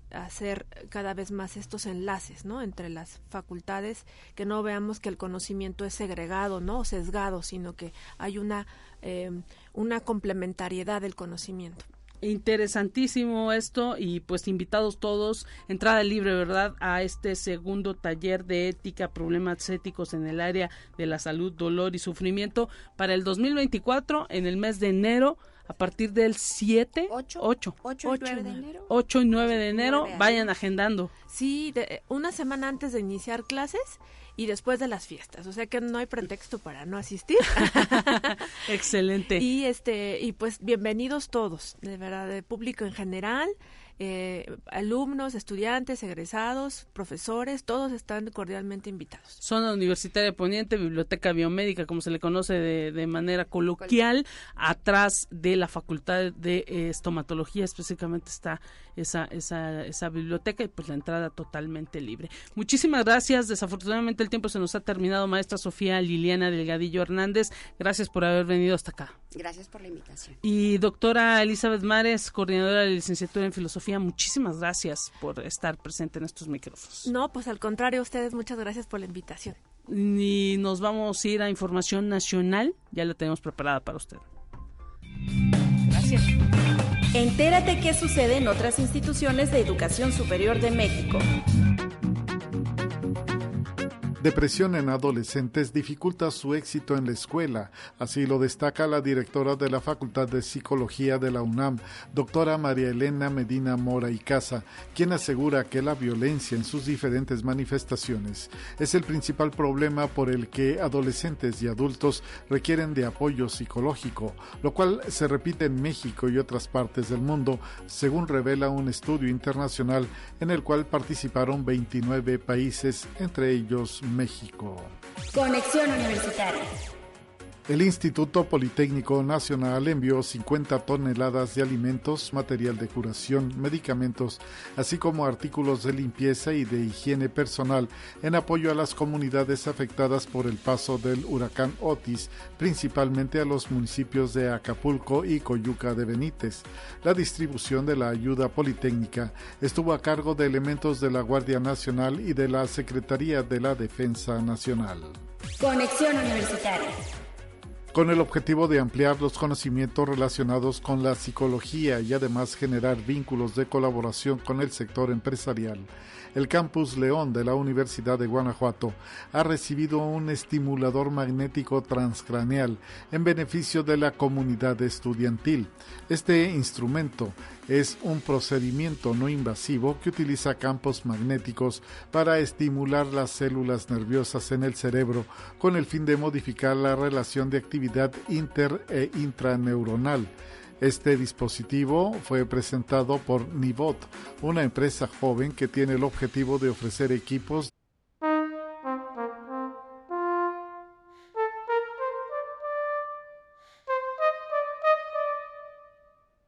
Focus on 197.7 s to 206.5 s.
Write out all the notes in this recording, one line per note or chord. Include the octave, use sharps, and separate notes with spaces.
D#4
C4
A#3
C4
F4
A4
A#4
C5
D5
D5
C5
D#5
D5
D#5
D5